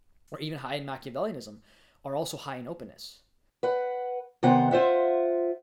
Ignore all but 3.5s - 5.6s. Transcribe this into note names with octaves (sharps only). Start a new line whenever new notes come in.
B4 F#5
C3 D#3 B3 C5 F#5
F4 C5 E5 F#5